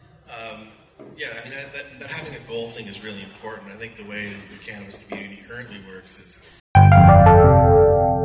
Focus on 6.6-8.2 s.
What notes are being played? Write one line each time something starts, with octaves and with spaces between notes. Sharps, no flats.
G1 G5
F5
F2
D5
F2
A4
C3
G1
G1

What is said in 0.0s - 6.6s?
Um, yeah, I mean, that, that, that, having a goal thing is really important. I think the way the cannabis community currently works is,